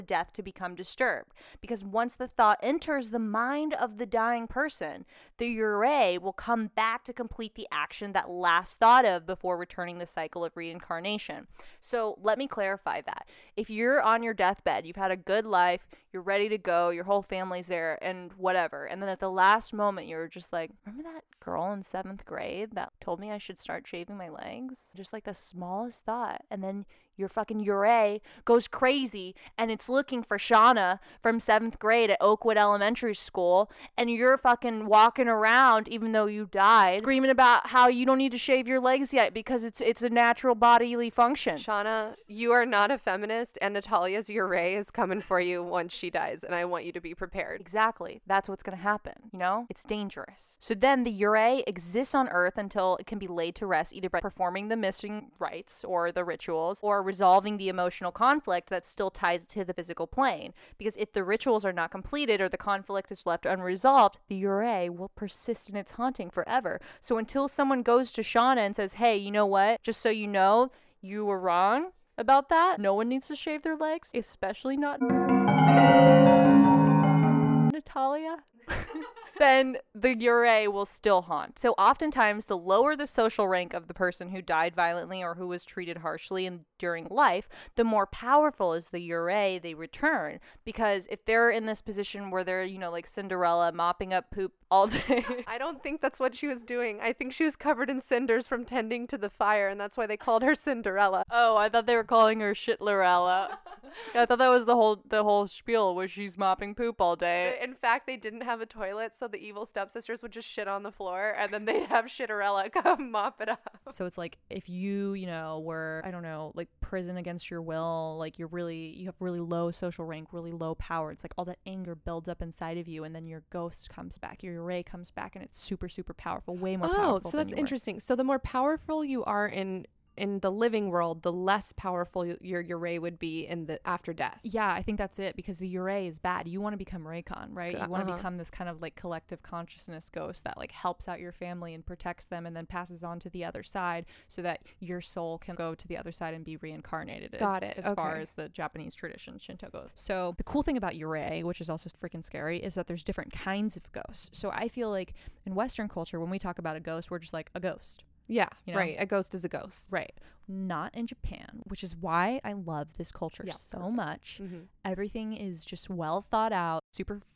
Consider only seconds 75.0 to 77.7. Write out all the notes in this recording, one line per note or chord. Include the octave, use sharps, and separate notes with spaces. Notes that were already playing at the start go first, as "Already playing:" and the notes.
Already playing: C4
G3
C4
D#3 G#5
G5
G#3 C#4 F5
C5
D#3 C#5
G#3 C#4
D#3 A#5
G#3 C#4
D#3 A#5
G#3 C#4
D#3 G5
A#3 C#4
D#3